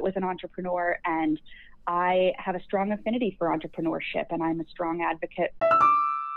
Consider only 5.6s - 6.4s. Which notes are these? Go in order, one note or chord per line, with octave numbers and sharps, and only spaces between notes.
E5
E6
D6